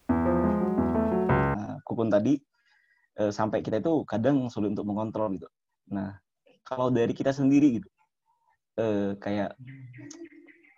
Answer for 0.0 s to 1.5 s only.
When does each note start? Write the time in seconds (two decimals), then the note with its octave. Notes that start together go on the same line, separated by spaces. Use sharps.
0.09 E2
0.25 F3
0.44 G#3
0.61 F#3
0.78 E2
0.95 A3
1.11 F#3
1.29 C#2